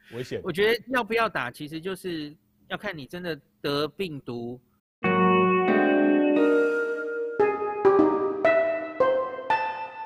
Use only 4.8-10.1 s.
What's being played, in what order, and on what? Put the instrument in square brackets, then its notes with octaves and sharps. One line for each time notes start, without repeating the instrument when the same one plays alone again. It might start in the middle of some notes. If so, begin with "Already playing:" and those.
[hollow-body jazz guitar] G#2 F#3 [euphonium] A#3 [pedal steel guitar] F#4
[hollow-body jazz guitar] G#3 A3 C4 [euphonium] D4
[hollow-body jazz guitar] D#4 [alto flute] A#4
[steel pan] G#4
G4
D#4
E5
C5
A5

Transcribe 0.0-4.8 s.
危险。我觉得要不要打，其实就是要看你真的得病毒